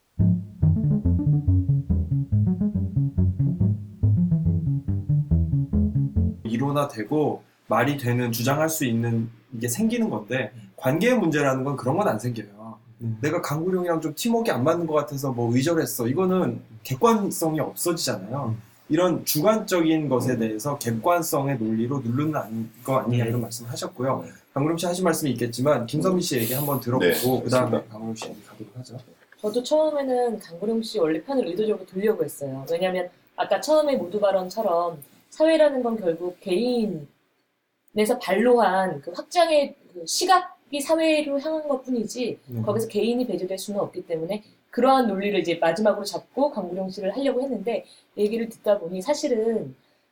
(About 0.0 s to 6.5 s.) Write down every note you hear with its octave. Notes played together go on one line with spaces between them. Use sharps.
G#2 F3
F#2 D#3
A3
D3
G#3
F2 C4
D4
D3
D4
F#2 C#4
C#3
E2 G3
C#3
G#2
F#3
G#3
F#2 G3
C#3
F#2 F#3
C#3
F3
G#2 F#3
G#2 B3
F3
E3
F#2 E3
C#3
G2
D3
E2 E3
C#3
E2 G#3
C#3
F2 A3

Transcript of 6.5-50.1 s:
이론화되고 말이 되는 주장할 수 있는 이게 생기는 건데 음. 관계의 문제라는 건 그런 건안 생겨요. 음. 내가 강구룡이랑 좀 팀워크가 안 맞는 것 같아서 뭐 의절했어. 이거는 객관성이 없어지잖아요. 음. 이런 주관적인 것에 대해서 객관성의 논리로 누르는 거 아니냐 음. 이런 말씀을 하셨고요. 네. 강구룡 씨 하신 말씀이 있겠지만 김선미 씨 얘기 한번 들어보고 네, 그 다음에 알겠습니다. 강구룡 씨 얘기 가도록 하죠. 저도 처음에는 강구룡 씨 원래 편을 의도적으로 돌려고 했어요. 왜냐면 아까 처음에 모두 발언처럼 사회라는 건 결국 개인에서 발로한 그 확장의 그 시각 이 사회로 향한 것 뿐이지 음. 거기서 개인이 배제될 수는 없기 때문에 그러한 논리를 이제 마지막으로 잡고 강구룡 씨를 하려고 했는데 얘기를 듣다 보니 사실은